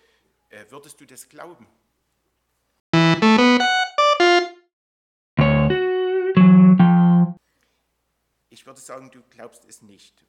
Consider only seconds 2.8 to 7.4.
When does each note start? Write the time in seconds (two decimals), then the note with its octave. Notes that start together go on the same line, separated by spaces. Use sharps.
2.93 E3
3.22 A3
3.38 B3
3.60 F#5
3.98 D5
4.20 F4
5.39 D2 C#5
5.70 F#4
6.37 E3 F#3
6.79 F3 G5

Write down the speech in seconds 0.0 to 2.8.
Äh, würdest du das glauben?